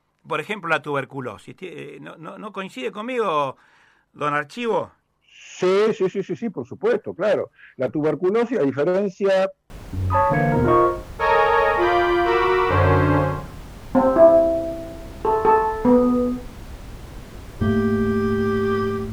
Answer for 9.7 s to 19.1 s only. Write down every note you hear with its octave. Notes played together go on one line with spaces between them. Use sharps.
F#2
C#5 A5 B5 D#6
D3 E3 A#3 C5 G#6 C#7
E2 B2 D#4 A#4
F4 A#4 C5 D#5 C#6
A4 A#4 C#5 D#5 G#5 A#5
F4 B5 D6 G6
F#4 A#4 B5 D6 E6
F#2 D3 C#4 C5
C4
E4
A4
A4
B3
G#2 A3 A#3 G4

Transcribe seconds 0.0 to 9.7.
por ejemplo, la tuberculosis. Eh, ¿No, no, coincide conmigo, don Archivo? Sí, sí, sí, sí, sí, por supuesto, claro. La tuberculosis, a diferencia,